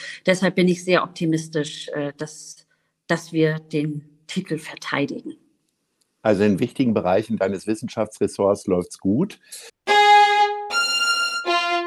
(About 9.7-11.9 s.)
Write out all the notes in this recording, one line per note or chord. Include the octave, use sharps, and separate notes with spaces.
G#4
F6
F4